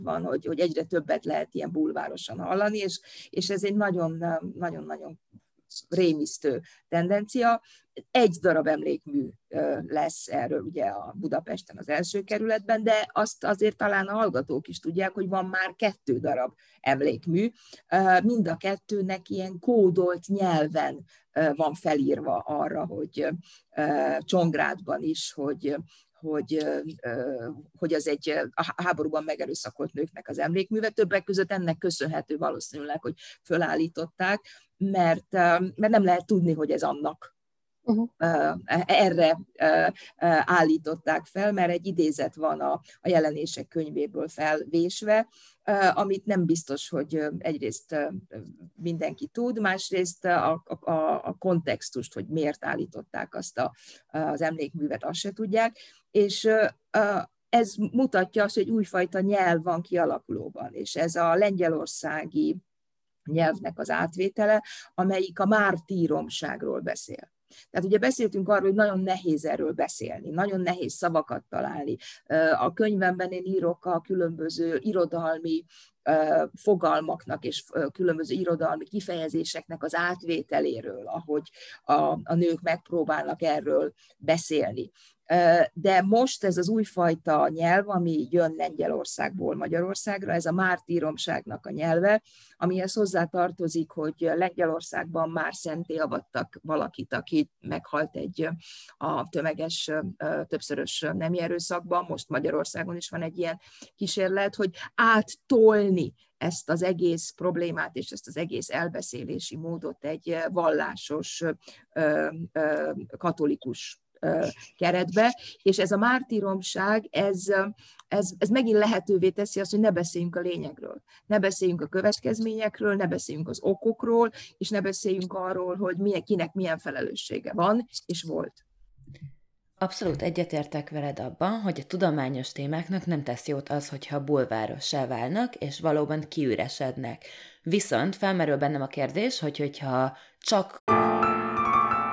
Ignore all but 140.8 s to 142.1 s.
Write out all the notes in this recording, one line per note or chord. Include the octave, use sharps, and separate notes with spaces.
A#1 A#2 A3 D6
E6
D6
C#6
D6
E6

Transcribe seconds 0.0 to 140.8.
van, hogy, hogy egyre többet lehet ilyen bulvárosan hallani, és, és ez egy nagyon-nagyon rémisztő tendencia. Egy darab emlékmű lesz erről ugye a Budapesten az első kerületben, de azt azért talán a hallgatók is tudják, hogy van már kettő darab emlékmű. Mind a kettőnek ilyen kódolt nyelven van felírva arra, hogy Csongrádban is, hogy hogy, hogy az egy a háborúban megerőszakolt nőknek az emlékműve. Többek között ennek köszönhető valószínűleg, hogy fölállították, mert, mert nem lehet tudni, hogy ez annak Uh-huh. Erre állították fel, mert egy idézet van a, a jelenések könyvéből felvésve, amit nem biztos, hogy egyrészt mindenki tud, másrészt a, a, a kontextust, hogy miért állították azt a, az emlékművet, azt se tudják, és ez mutatja azt, hogy újfajta nyelv van kialakulóban, és ez a lengyelországi nyelvnek az átvétele, amelyik a mártíromságról beszél. Tehát ugye beszéltünk arról, hogy nagyon nehéz erről beszélni, nagyon nehéz szavakat találni. A könyvemben én írok a különböző irodalmi fogalmaknak és különböző irodalmi kifejezéseknek az átvételéről, ahogy a, a nők megpróbálnak erről beszélni. De most ez az újfajta nyelv, ami jön Lengyelországból Magyarországra, ez a mártíromságnak a nyelve, amihez hozzátartozik, hogy Lengyelországban már szenté avattak valakit, aki meghalt egy a tömeges, többszörös nemi erőszakban, most Magyarországon is van egy ilyen kísérlet, hogy áttolni ezt az egész problémát és ezt az egész elbeszélési módot egy vallásos katolikus keretbe, és ez a mártíromság, ez, ez, ez megint lehetővé teszi azt, hogy ne beszéljünk a lényegről, ne beszéljünk a következményekről, ne beszéljünk az okokról, és ne beszéljünk arról, hogy milyen, kinek milyen felelőssége van, és volt. Abszolút egyetértek veled abban, hogy a tudományos témáknak nem tesz jót az, hogyha bulvárossá válnak, és valóban kiüresednek. Viszont felmerül bennem a kérdés, hogy hogyha csak